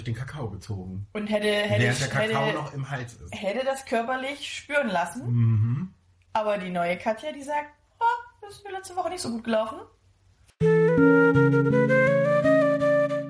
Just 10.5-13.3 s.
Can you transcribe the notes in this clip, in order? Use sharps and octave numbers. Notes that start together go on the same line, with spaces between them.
E3 A4
B4
C#4 A#4
C#3 A#4
A#4
A#4
A3 B4
C5
E3 C#5
D5
C#4 D#5
D5
C#3 D5
D5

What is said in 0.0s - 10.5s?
den Kakao gezogen. und hätte, hätte, Während der Kakao hätte, noch im Hals ist. hätte das körperlich spüren lassen. Mhm. Aber die neue Katja, die sagt, oh, das ist mir letzte Woche nicht so gut gelaufen.